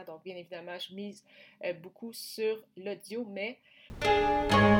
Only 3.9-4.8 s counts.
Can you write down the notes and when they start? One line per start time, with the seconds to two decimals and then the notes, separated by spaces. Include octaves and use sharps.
4.02 D4 G#4
4.49 G#2 G#3 C#5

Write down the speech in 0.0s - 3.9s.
Donc, bien évidemment, je mise beaucoup sur l'audio, mais